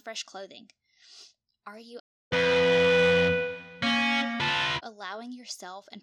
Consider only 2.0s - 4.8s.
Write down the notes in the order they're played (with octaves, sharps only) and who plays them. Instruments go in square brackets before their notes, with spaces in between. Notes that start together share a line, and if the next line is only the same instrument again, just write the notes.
[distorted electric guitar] F2 [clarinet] B4
[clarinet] A#3 [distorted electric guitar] C#4
[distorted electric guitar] F4 B4 [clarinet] A5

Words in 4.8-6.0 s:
allowing yourself and